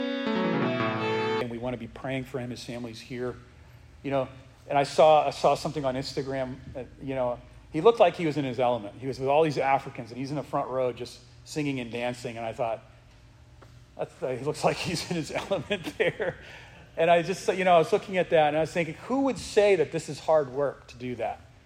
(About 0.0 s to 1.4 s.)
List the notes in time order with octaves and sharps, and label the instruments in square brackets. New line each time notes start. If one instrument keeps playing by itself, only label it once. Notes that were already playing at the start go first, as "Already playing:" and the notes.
Already playing: [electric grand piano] B3 [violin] C#4
[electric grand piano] A3
F#3
E3
C#3
[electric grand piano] B2 [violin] E4
[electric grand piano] A2
[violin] A4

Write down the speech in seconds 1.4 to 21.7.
and we want to be praying for him. His family's here. You know, and I saw, I saw something on Instagram, that, you know, he looked like he was in his element. He was with all these Africans, and he's in the front row just singing and dancing. And I thought, uh, he looks like he's in his element there. And I just, you know, I was looking at that and I was thinking, who would say that this is hard work to do that,